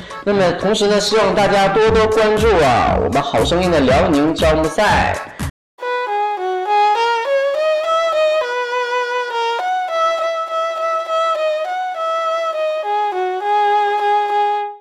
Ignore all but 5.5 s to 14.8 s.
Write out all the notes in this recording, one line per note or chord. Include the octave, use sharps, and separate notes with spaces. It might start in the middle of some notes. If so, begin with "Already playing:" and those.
B4
G#4
F#4
G#4
A#4
C#5
D#5
E5
D#5
B4
A#4
F#5
E5
E5
E5
E5
E5
D#5
F#5
E5
D#5
G#4
F#4
G#4
G#4
G#4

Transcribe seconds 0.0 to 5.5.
那么同时呢，希望大家多多关注啊，我们好声音的辽宁招募赛。